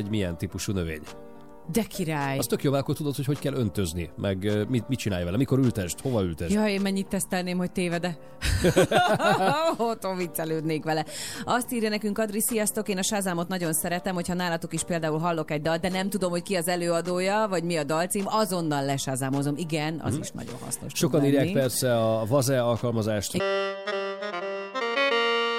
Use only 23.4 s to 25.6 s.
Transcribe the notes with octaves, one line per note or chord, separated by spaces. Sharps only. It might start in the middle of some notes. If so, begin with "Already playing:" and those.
Already playing: G3
G#3
G3
G#3
F3
G3
C4
A#3
C#4
A#3